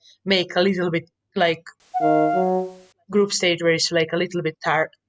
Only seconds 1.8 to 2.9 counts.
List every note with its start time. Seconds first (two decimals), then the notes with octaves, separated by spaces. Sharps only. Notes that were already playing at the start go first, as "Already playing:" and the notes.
1.94 F#5
2.00 D#3 F5
2.34 F#3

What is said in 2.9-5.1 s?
group stage where it's like a little bit tar-